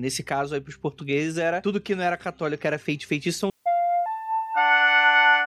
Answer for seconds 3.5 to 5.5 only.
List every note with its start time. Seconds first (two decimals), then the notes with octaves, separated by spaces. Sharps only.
3.66 F5
4.06 A5
4.57 D4 F#5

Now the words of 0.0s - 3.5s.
Nesse caso aí, pros portugueses, era tudo que não era católico, era feito, feitiço são